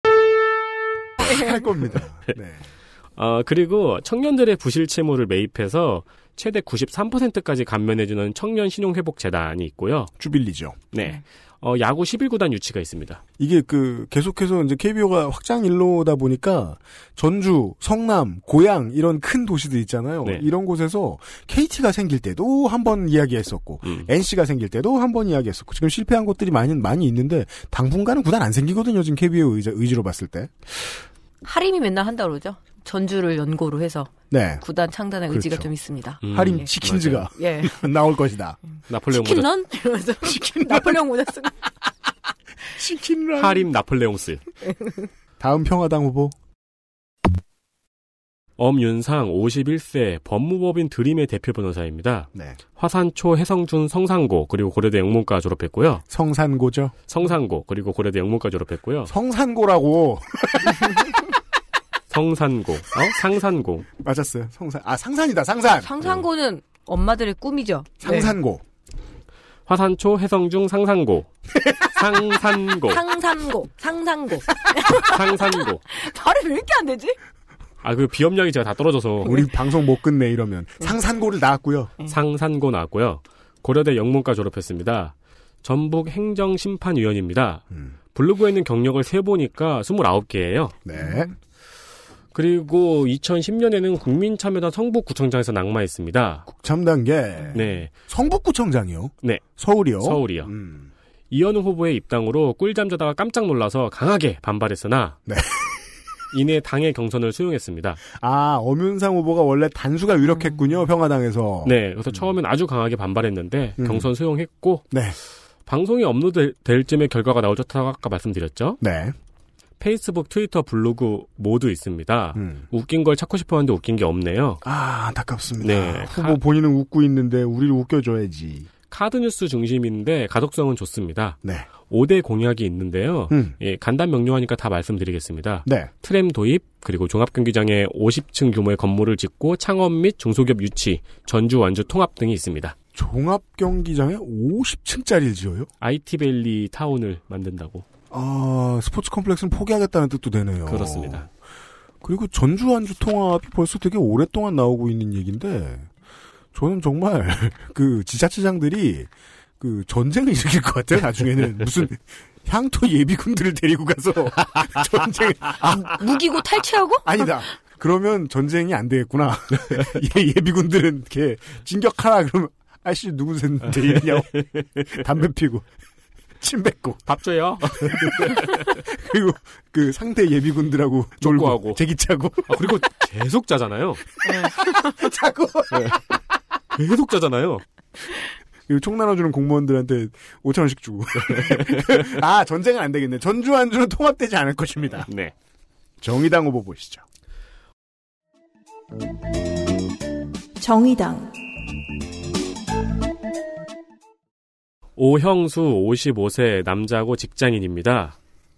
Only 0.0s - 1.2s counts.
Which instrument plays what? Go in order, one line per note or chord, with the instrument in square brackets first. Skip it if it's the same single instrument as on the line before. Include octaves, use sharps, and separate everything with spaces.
[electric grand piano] A4